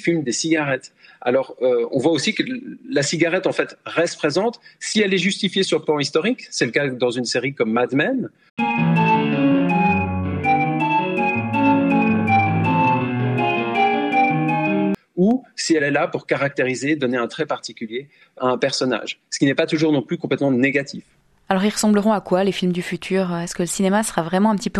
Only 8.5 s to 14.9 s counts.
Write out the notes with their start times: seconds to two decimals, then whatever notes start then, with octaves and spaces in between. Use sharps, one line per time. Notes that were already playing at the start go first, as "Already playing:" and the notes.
8.59 A#3 G#5
8.78 E3
8.96 A3 A5
9.14 D3
9.32 C#4
9.51 F3
9.69 G3 G#5
9.88 F#2
10.06 F#2
10.25 D3
10.44 B3 G5
10.62 D#3
10.80 E4 A5
10.98 F#3
11.17 A#3 G#5
11.35 A2
11.54 C#4 A5
11.73 F3
11.90 A3 G#5
12.09 G#2
12.27 G#2 G5
12.46 E3
12.64 C4 A5
12.83 B2
13.01 B2
13.19 G#3
13.38 F4 G#5
13.57 A#3
13.75 G#4 G5
13.93 D4
14.11 B3 G5
14.30 D#3
14.48 D#4 G#5
14.67 G3